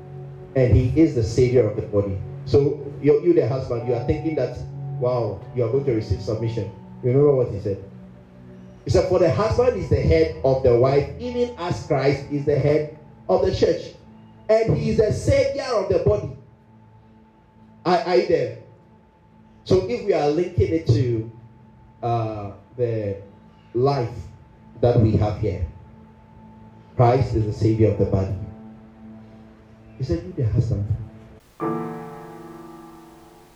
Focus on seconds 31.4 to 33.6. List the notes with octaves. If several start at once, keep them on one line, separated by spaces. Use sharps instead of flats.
A#2 D3 E3 D6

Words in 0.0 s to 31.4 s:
And he is the savior of the body. So, you, you the husband, you are thinking that, wow, you are going to receive submission. Remember what he said. He said, For the husband is the head of the wife, even as Christ is the head of the church. And he is the savior of the body. Are, are you there? So if we are linking it to uh, the life that we have here, Christ is the savior of the body. He said, You the husband.